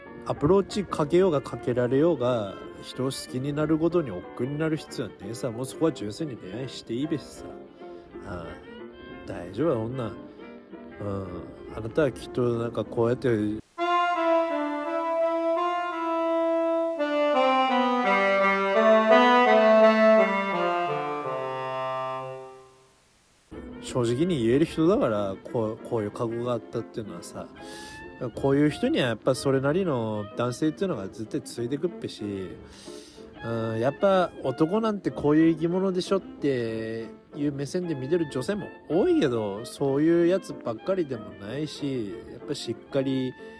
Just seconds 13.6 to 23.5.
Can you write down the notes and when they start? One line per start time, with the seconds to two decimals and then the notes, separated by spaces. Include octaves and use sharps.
13.79 F4
14.14 E4
14.49 D4
14.84 E4
15.20 E4
15.56 F4
15.91 E4
16.97 D4
17.33 C4
17.68 B3
18.03 G3
18.40 G3
18.75 A3
19.10 B3
19.45 A3
19.81 A3
20.17 G3
20.52 F3
20.87 D3
21.23 C3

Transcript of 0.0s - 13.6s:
アプローチかけようがかけられようが人を好きになるごとに億劫になる必要はねえさ。もうそこは純粋に恋愛していいべしさ。ああ大丈夫だ女。うん。あなたはきっとなんかこうやって